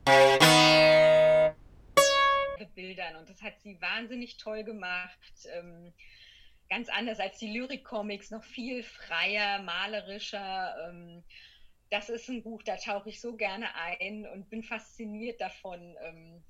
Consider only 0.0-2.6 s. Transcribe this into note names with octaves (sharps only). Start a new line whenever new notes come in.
C3
D#3 B3
C#5